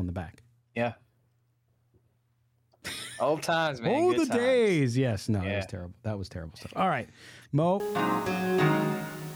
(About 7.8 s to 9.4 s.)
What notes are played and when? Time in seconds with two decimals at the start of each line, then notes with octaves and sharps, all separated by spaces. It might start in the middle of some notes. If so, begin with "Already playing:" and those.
Already playing: G#3
7.95 A#2 F#3 C4 D#4
8.26 F#3
8.58 D#3 F#3 G#3 C4 D#4